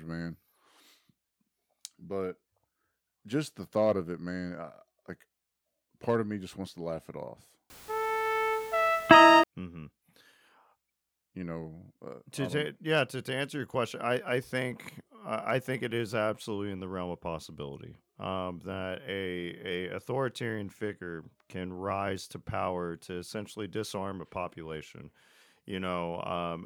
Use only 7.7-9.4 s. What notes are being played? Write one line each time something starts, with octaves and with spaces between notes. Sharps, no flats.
A4
E5
E4 D#5 A#5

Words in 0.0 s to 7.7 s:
man. But just the thought of it, man, I, like part of me just wants to laugh it off.